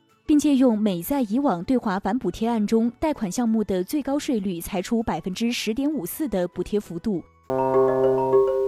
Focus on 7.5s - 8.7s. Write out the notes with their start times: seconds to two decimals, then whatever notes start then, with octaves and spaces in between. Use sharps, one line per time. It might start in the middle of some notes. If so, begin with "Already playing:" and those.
Already playing: C3
7.58 A#5
7.74 G4
7.88 D#5
8.04 C5
8.18 A#5
8.33 G4
8.47 C5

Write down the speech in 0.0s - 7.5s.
并借用美在以往对华反补贴案中贷款项目的最高税率裁出百分之十点五四的补贴幅度。